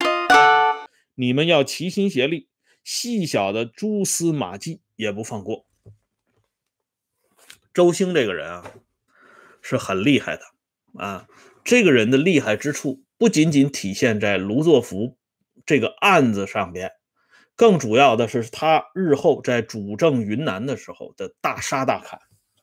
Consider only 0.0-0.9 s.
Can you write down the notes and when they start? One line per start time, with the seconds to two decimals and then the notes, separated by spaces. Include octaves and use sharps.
0.01 F4 D#5
0.30 A4 D5 F#5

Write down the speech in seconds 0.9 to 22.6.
你们要齐心协力，细小的蛛丝马迹也不放过。周兴这个人啊。是很厉害的啊！这个人的厉害之处不仅仅体现在卢作孚这个案子上边，更主要的是他日后在主政云南的时候的大杀大砍。